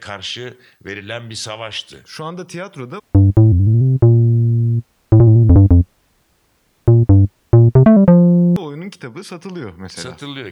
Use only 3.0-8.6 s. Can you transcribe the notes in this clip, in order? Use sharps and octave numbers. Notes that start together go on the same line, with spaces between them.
G2
A2
F2
G2
A2
A#2
C3
A#2
A2
A#2
A2
A#2
A2
F2
G2
F2
A#2
G2
A#2
C3
A3
G3
F3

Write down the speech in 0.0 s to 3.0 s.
karşı verilen bir savaştı. Şu anda tiyatroda